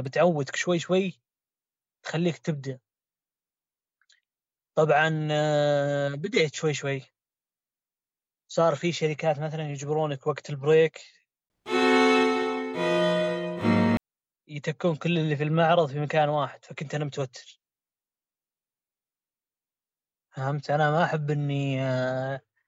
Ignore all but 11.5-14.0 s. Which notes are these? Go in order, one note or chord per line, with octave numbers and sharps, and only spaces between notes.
C4 F#4 A4
F3 B4 D#5
G#2 F#3 A#3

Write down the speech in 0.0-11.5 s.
بتعودك شوي شوي تخليك تبدع. طبعا آه، بديت شوي شوي. صار في شركات مثلا يجبرونك وقت ال break